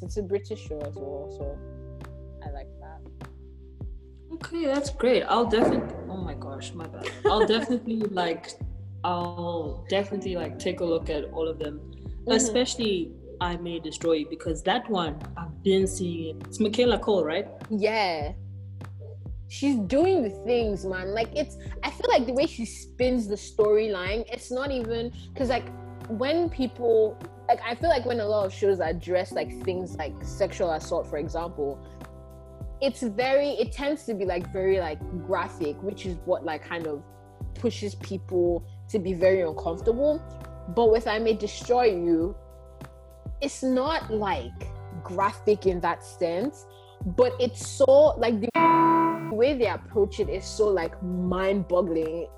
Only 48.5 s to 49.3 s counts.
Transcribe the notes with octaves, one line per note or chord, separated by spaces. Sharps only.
D2 E4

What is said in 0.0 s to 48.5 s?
It's a British show as well, so I like that. Okay, that's great. I'll definitely. Oh my gosh, my bad. I'll definitely like. I'll definitely like take a look at all of them, mm-hmm. especially I May Destroy You because that one I've been seeing it. It's Michaela Coel, right? Yeah. She's doing the things, man. Like it's. I feel like the way she spins the storyline, it's not even because like when people like I feel like when a lot of shows address like things like sexual assault, for example, it's very it tends to be like very like graphic which is what like kind of pushes people to be very uncomfortable but with i may destroy you it's not like graphic in that sense but it's so like the